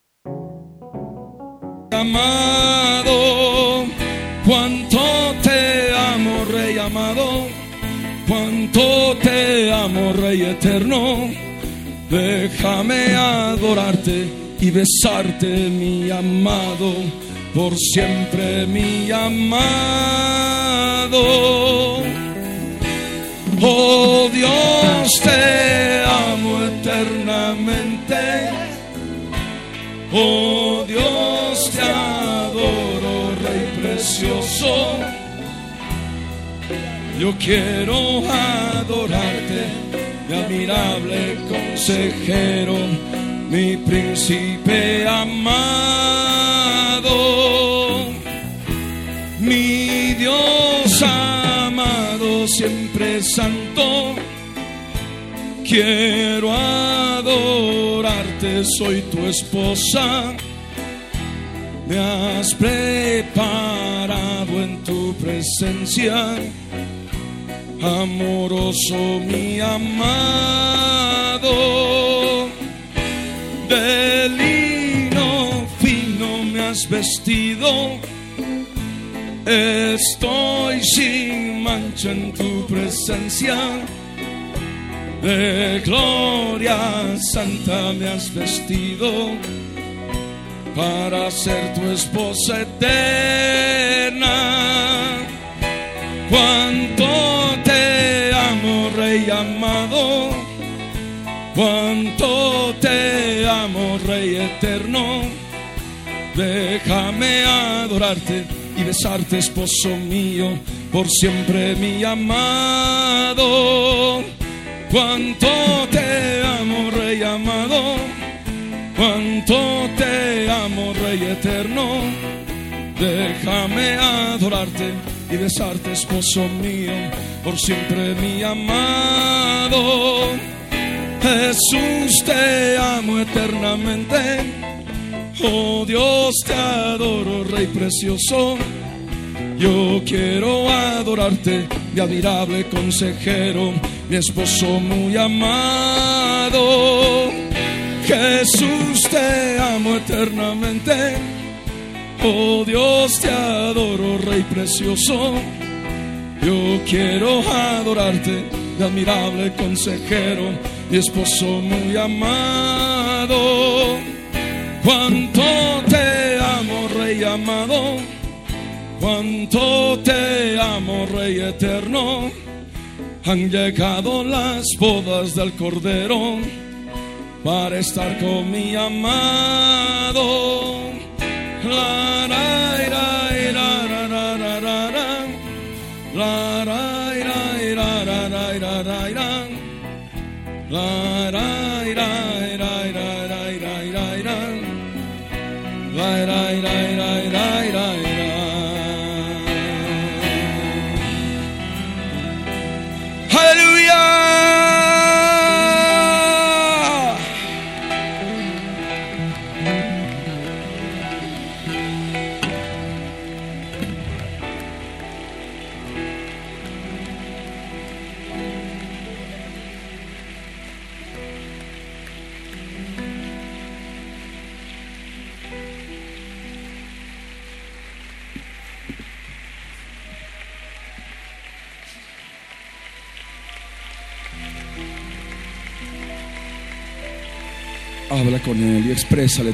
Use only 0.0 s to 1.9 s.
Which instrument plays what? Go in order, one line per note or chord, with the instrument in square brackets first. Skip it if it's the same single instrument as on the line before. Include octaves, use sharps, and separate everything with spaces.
[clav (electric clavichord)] E2 C#3 F#3
B3
C#2 B2 F#3 A3
B3
C#4
F#2 D#3 F#3 C#4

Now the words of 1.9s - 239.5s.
amado. Cuánto te amo, Rey amado. Cuánto te amo, Rey eterno. Déjame adorarte y besarte, mi amado, por siempre, mi amado. Oh Dios, te amo eternamente. Oh Dios, te adoro, Rey precioso. Yo quiero adorarte, mi admirable consejero, mi príncipe amado, mi Dios amado, siempre santo. Quiero adorarte, soy tu esposa. Me has preparado en tu presencia. Amoroso mi amado, de lino fino me has vestido, estoy sin mancha en tu presencia, de gloria santa me has vestido. Para ser tu esposa eterna, cuánto te amo, Rey amado. Cuánto te amo, Rey eterno. Déjame adorarte y besarte, esposo mío, por siempre mi amado. Cuánto te amo, Rey amado. Cuánto te amo, Rey eterno. Déjame adorarte y besarte, esposo mío, por siempre mi amado. Jesús, te amo eternamente. Oh Dios, te adoro, Rey precioso. Yo quiero adorarte, mi admirable consejero, mi esposo muy amado. Jesús, te amo eternamente. Oh Dios, te adoro, Rey precioso. Yo quiero adorarte, mi admirable consejero, mi esposo muy amado. Cuánto te amo, Rey amado. Cuánto te amo, Rey eterno. Han llegado las bodas del Cordero para estar con mi amado. Exprésale